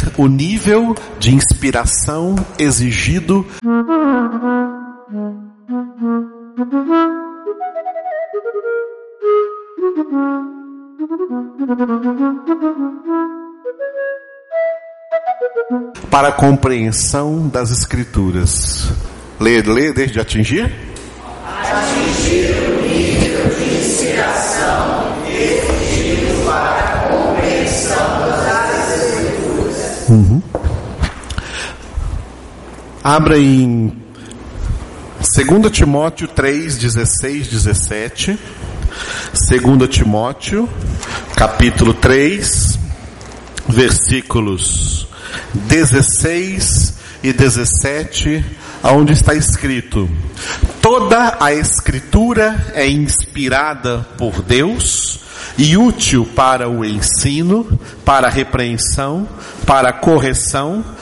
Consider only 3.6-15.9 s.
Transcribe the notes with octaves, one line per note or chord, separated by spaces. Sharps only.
A#3
E4
D#4
C#4
B3
A#3
A#3
B3
G#3
B3
A#3
B3
C#4
E4
G#4
F#5
E5
F#5
E5
F#5
D#5
E5
G#4
A#4
G#4
A#4
G#4
E4
F#4
D#4
C#4
D#4
E4
F#4
B3
C#4
B3
B3
A#3
B3
C#4
E4
D#4
C#4
E4
B4
C#5
C#5
E5
E5
F#5
B4
A#4
B3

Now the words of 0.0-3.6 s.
o nível de inspiração exigido